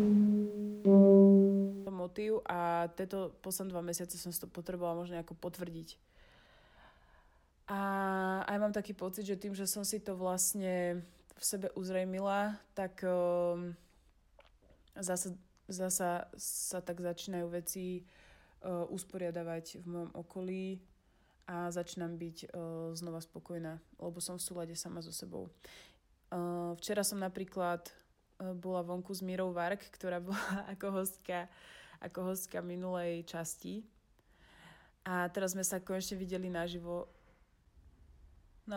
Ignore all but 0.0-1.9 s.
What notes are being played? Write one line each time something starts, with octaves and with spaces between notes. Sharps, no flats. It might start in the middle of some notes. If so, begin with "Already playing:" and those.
Already playing: G#3
G3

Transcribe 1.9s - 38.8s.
motív a tieto posledné dva mesiace som si to potrebovala možno nejako potvrdiť. A aj mám taký pocit, že tým, že som si to vlastne v sebe uzrejmila, tak um, zasa, zasa sa tak začínajú veci uh, usporiadavať v mojom okolí a začínam byť uh, znova spokojná, lebo som v súlade sama so sebou. Uh, včera som napríklad bola vonku s Mirou Vark, ktorá bola ako hostka, ako hostka minulej časti. A teraz sme sa konečne videli naživo. No